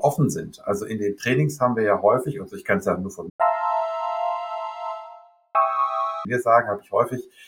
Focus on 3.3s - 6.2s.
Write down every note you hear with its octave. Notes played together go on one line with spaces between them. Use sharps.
E5 F5 A5 A#5 C6 E6
E5 G5 G#5 C#6 D#6 E6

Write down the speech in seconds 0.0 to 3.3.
offen sind. Also in den Trainings haben wir ja häufig, und ich kann es ja nur von